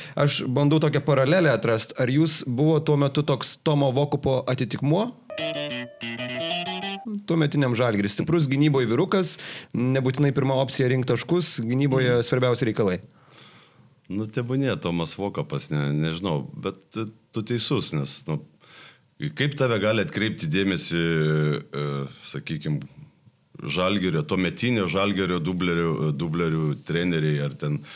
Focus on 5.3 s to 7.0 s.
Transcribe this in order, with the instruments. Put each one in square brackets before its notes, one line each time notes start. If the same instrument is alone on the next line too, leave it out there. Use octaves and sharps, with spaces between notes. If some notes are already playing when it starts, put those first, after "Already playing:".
Already playing: [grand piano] D5 D#5
[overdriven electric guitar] D#3 [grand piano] E5
[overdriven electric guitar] D3 [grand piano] D5
[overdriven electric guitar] B2
A#2
[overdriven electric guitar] B2 [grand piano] D#5
[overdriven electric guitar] B2
[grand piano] E5
[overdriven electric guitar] E3
[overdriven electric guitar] F3 [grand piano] F5
[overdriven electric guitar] F#3 [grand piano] G#5
[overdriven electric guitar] G3 [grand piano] G5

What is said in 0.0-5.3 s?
aš bandau tokią paralelę atrasti. Ar jūs buvo tuo metu toks Tomo Vokupo atitikmuo